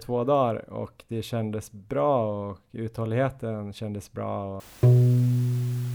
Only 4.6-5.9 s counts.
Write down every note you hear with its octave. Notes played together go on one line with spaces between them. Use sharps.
B2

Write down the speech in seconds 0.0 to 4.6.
två dagar och det kändes bra och uthålligheten kändes bra